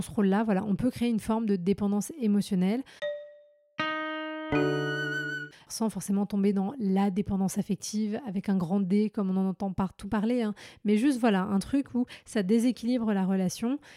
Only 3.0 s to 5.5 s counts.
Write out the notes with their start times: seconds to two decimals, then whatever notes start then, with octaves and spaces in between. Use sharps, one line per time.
3.02 D5
3.80 D#4
4.52 D3 D4 F#4 F#6